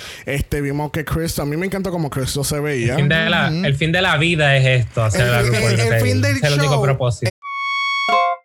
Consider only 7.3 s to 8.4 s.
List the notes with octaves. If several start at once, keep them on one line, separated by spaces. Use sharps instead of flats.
C#6
C5 F5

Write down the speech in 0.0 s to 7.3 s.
Este vimos que Chris, a mí me encantó como Crystal se veía. El fin, de la, el fin de la vida es esto, hacer El, la el- RuPaul el fin del Es el único show propósito.